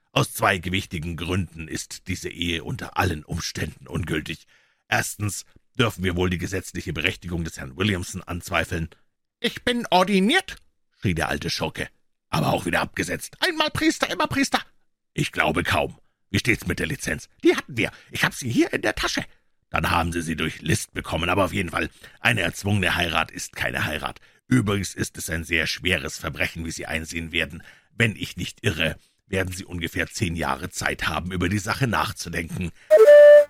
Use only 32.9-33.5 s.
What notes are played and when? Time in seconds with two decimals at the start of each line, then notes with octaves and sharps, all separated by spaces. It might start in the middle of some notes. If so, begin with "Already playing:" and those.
32.91 D#5
32.98 A4
33.06 D5